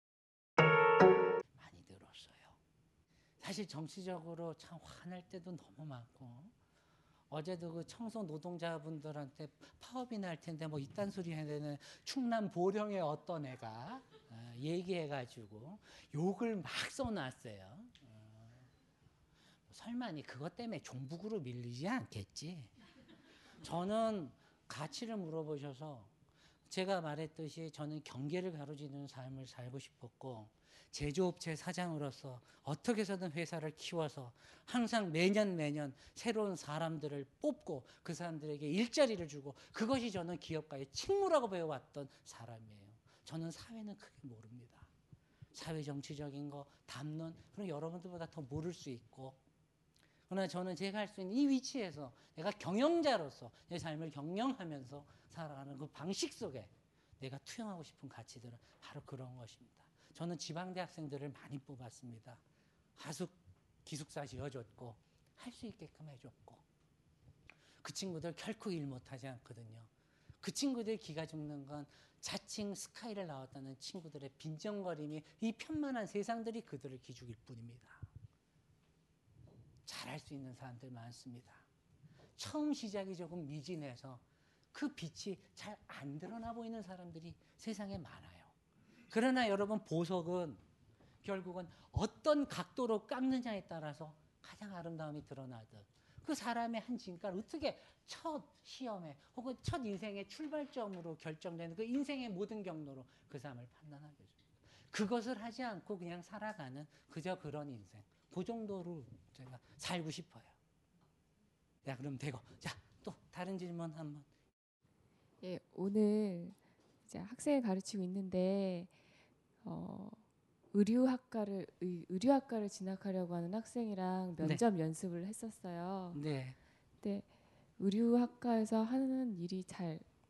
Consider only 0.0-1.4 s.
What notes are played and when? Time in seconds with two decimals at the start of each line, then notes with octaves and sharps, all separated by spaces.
0.59 D#3 A4 A#4 C#5
1.00 F#3 C#4